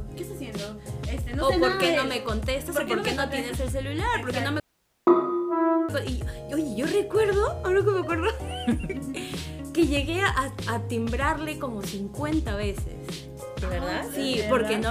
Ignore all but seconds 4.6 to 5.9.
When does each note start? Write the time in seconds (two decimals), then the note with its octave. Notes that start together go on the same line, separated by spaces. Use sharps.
5.07 F4 D#6
5.51 E4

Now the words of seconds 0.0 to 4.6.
¿Qué está haciendo? Este, no o sé por nada qué de no me contestas, ¿Por o por no qué no contestas? tienes el celular, porque no me...